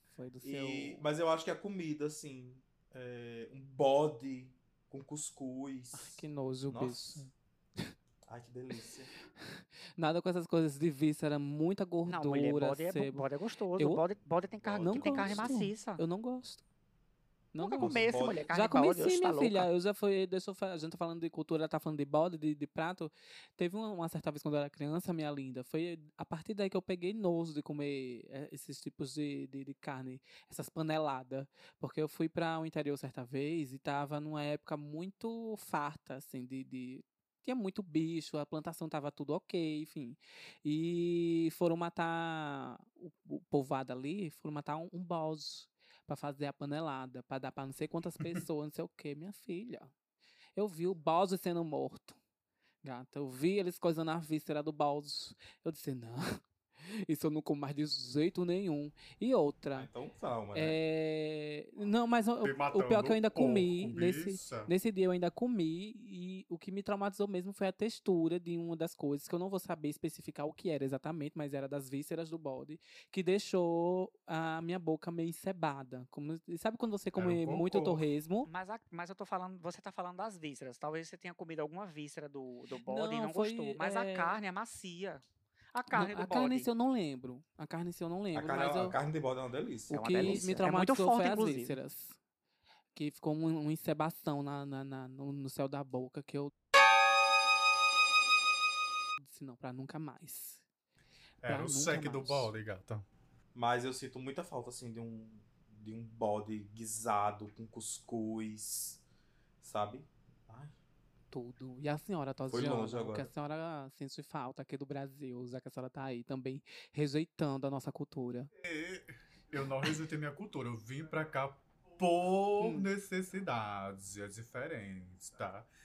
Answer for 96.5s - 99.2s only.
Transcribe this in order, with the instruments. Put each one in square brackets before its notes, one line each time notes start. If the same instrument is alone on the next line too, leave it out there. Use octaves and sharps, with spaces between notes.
[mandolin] C#5 G5 A5 [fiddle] D#6